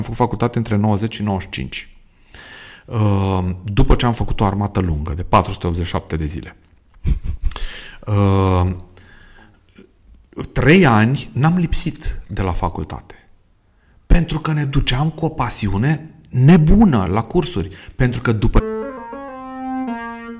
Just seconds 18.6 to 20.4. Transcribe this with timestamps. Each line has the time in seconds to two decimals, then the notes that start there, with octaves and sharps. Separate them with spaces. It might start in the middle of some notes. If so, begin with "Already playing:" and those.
Already playing: A3
18.82 C#4
18.90 C4
18.97 A#3
19.12 C#4
19.28 C4
19.87 A#3